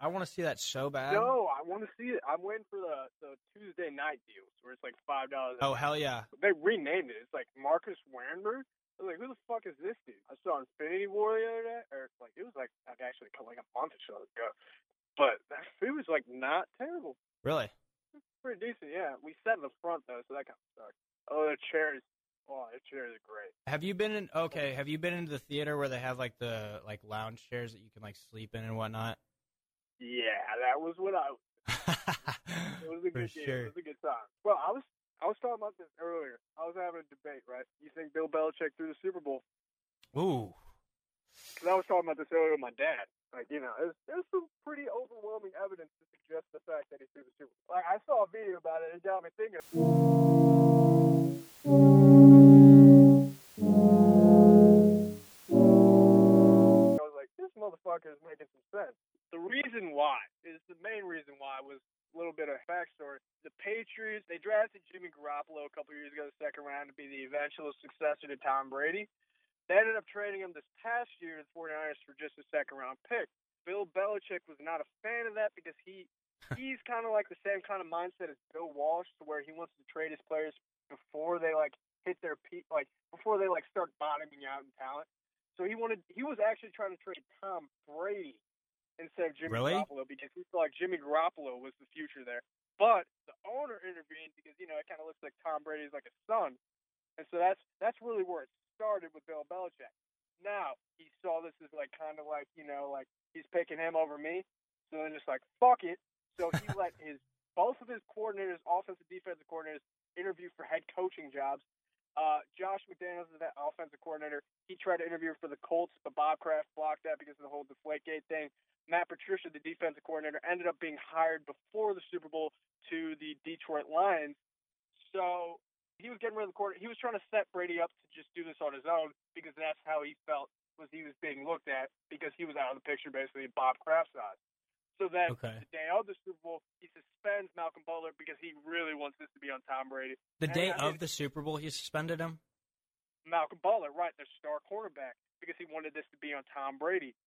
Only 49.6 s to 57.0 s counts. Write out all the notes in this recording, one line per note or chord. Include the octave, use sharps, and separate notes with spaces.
C#3 E3 A#3 C#4 E4
C#3 G3 C#4
G2 F3 G#3
A#2 G3 C#4 E4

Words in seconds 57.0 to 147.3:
I was like, this motherfucker is making some sense. The reason why is the main reason why was a little bit of a backstory. The Patriots, they drafted Jimmy Garoppolo a couple years ago, the second round, to be the eventual successor to Tom Brady. They ended up trading him this past year to the 49ers for just a second round pick. Bill Belichick was not a fan of that because he he's kind of like the same kind of mindset as Bill Walsh, to where he wants to trade his players before they like hit their peak, like before they like start bottoming out in talent. So he wanted he was actually trying to trade Tom Brady instead of Jimmy Really? Garoppolo because he felt like Jimmy Garoppolo was the future there. But the owner intervened because you know it kind of looks like Tom Brady's like a son, and so that's that's really where it started with Bill Belichick. Now he saw this as like kind of like you know like he's picking him over me, so then just like fuck it. So he let his both of his coordinators, offensive defensive coordinators, interview for head coaching jobs. Uh, Josh McDaniels is that offensive coordinator. He tried to interview for the Colts, but Bob Kraft blocked that because of the whole Deflategate thing. Matt Patricia, the defensive coordinator, ended up being hired before the Super Bowl to the Detroit Lions. So he was getting rid of the court. He was trying to set Brady up to just do this on his own because that's how he felt was he was being looked at because he was out of the picture basically in Bob Kraft's eyes. So then Okay. the day of the Super Bowl, he suspends Malcolm Butler because he really wants this to be on Tom Brady. The And day of the Super Bowl, he suspended him. Malcolm Butler, right, their star cornerback, because he wanted this to be on Tom Brady.